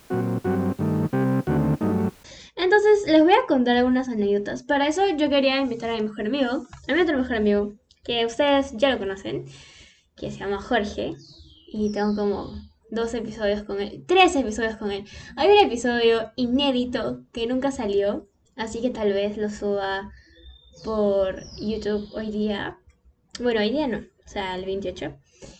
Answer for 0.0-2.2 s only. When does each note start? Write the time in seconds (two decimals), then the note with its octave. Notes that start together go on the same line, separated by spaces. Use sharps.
0.10 A#2 F#3 C4 F#4
0.45 G2 F#3 C4 F#4
0.79 G2 D#3 A3
1.13 C3 G3 C4 G4
1.47 D#2 D3 A3 C4 F#4
1.81 G2 F#3 A3 D#4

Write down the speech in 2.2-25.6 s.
Entonces les voy a contar algunas anécdotas. Para eso yo quería invitar a mi mejor amigo, a mi otro mejor amigo, que ustedes ya lo conocen, que se llama Jorge, y tengo como dos episodios con él, tres episodios con él. Hay un episodio inédito que nunca salió, así que tal vez lo suba por YouTube hoy día. Bueno, hoy día no, o sea, el 28.